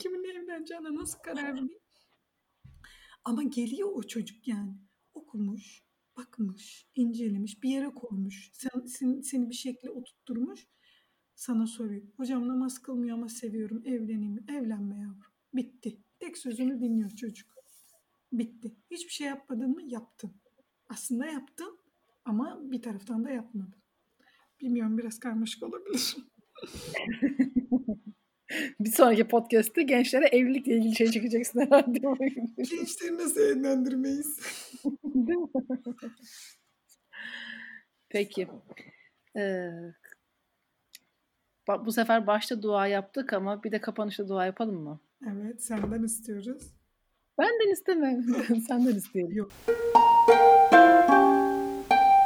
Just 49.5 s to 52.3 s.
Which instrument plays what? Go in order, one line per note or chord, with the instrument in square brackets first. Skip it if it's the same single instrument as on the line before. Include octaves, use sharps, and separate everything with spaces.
[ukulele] A#4
A#5
A#4 F5 G5
E4 F4 C5 F5
C#4 G4
G5